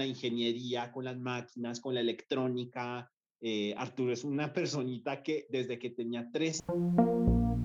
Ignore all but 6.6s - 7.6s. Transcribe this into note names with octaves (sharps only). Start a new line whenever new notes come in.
F3
A#3
A#1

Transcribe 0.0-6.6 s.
la ingeniería, con las máquinas, con la electrónica. Eh, Arturo es una personita que desde que tenía tres